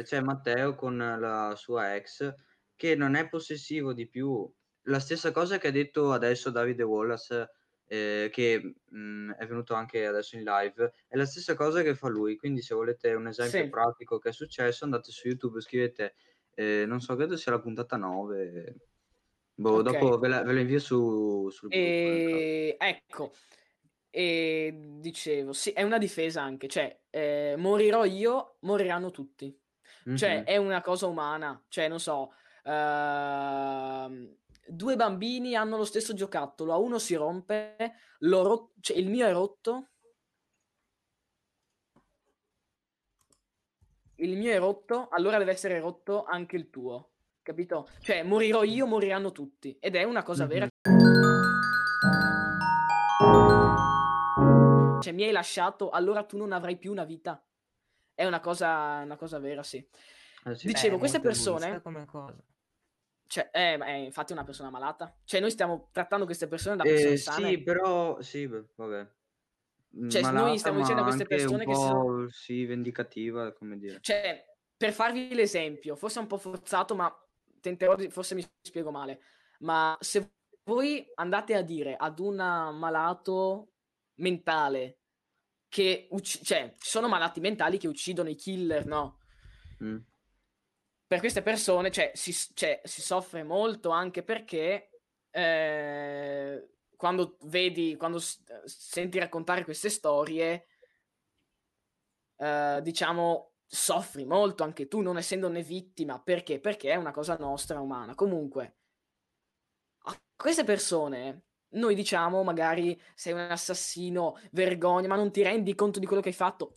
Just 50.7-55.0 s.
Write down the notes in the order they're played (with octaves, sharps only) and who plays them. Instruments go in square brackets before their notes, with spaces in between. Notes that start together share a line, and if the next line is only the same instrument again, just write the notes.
[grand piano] F#1 F#2 F#3 A#3 [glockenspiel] G#6
[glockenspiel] G#6
F#6
F#6
D#6
F#6
G#6
F#6
G#6
[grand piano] G#1 F#2 D#3 [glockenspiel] F#6
[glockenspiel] G#6
F#6
A#5
G#5
C#6
[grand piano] A#1 G#2 D#3 G#3 [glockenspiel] A#5
[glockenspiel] D#6
F#6
F#6
C#6
[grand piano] C#2 C#3 A#3 C#4